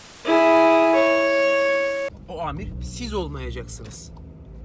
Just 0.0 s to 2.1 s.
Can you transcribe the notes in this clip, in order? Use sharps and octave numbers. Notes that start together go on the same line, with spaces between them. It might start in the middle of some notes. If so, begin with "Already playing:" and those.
E4 G#4
C#5